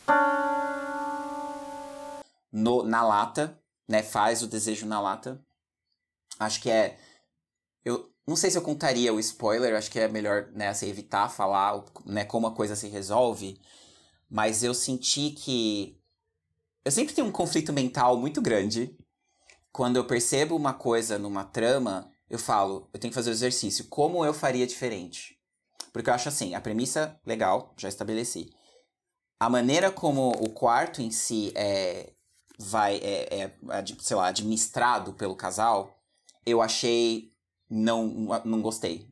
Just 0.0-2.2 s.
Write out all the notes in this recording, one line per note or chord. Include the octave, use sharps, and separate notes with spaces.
C#4 D4